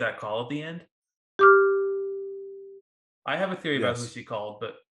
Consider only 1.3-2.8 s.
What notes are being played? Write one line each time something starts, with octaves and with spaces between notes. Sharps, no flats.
G4 D6 F6